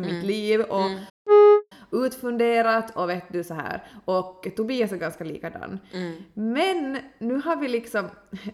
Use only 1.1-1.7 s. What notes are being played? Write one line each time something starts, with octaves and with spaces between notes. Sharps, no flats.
G#4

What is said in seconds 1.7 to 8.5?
utfunderat och vet du så här. Och Tobias är ganska likadan. Men nu har vi liksom,